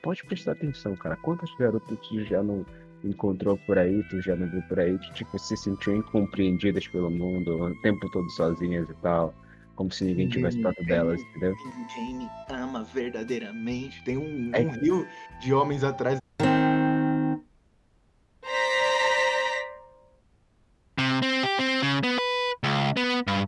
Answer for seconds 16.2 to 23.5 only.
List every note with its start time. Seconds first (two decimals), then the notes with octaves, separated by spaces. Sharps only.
16.40 D#3 C4
18.47 C5 D5 A#5 A#6 B6
20.98 C3
21.22 C4
21.43 G4
21.59 C4
21.82 C#3
22.03 B3
22.18 B4
22.63 C#2
22.97 B3
23.27 G2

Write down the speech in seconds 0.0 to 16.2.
pode prestar atenção, cara. Quantas garotas tu já não encontrou por aí, tu já não viu por aí, que tipo, se sentiu incompreendidas pelo mundo, o tempo todo sozinhas e tal. Como se ninguém tivesse perto delas, entendeu? Ninguém me ama verdadeiramente. Tem um, é. um rio de homens atrás